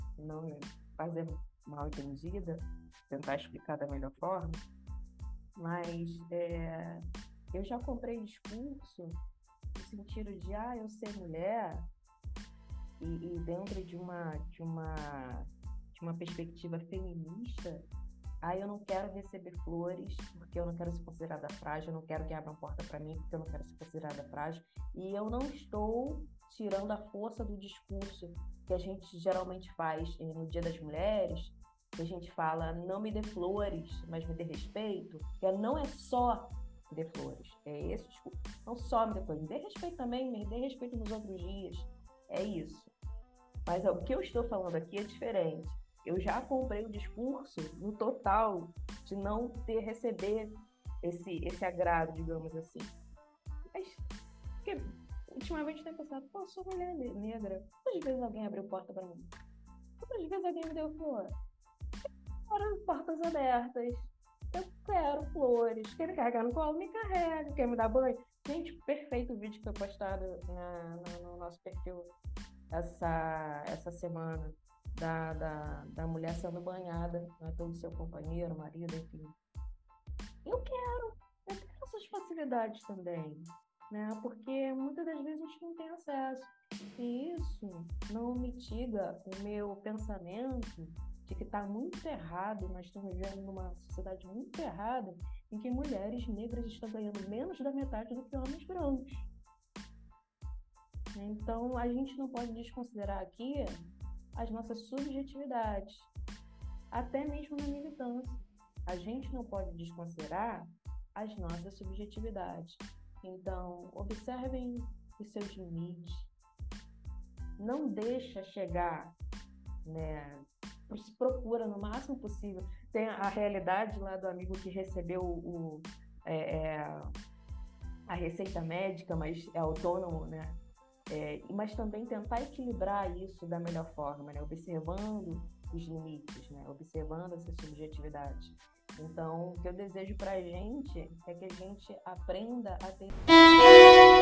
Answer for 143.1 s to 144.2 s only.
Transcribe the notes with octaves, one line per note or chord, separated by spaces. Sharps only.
E4
F#4 B4